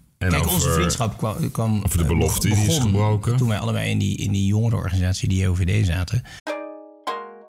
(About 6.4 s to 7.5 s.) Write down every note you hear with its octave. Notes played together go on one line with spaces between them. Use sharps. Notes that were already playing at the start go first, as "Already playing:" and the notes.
D#4 G#4 D5
G#3 A#3 F#4 C6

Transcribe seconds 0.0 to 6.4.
En Kijk, over- onze vriendschap kwam, kwam over de eh, belofte die is gebroken. Toen wij allebei in die, in die jongerenorganisatie, die JOVD, zaten.